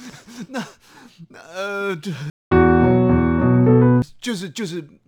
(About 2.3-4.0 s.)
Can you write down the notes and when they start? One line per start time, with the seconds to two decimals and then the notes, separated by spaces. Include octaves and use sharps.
2.51 E2 F#4
2.80 B2 F#3
3.09 E2
3.38 B2 F#3
3.66 B2 A4
3.82 B4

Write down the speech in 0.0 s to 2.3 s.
那呃，就